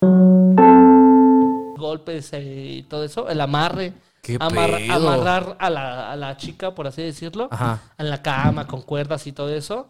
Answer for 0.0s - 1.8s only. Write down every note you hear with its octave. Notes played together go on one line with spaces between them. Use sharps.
F#3
C4 A4 A5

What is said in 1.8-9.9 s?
golpes eh, y todo eso, el amarre. ¿Qué pedo? amarrar a la, a la chica, por así decirlo. Ajá. En la cama, con cuerdas y todo eso.